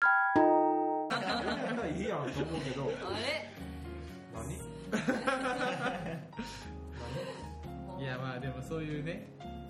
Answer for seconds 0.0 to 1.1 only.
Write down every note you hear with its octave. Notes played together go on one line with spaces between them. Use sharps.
G5 B5 F6 G#6
D#4 F4 A4 G5 A#5